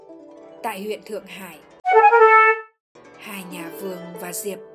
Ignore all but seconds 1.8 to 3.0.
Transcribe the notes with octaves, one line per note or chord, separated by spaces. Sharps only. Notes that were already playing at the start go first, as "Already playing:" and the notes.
F#5
A4
G#5
A#4
A4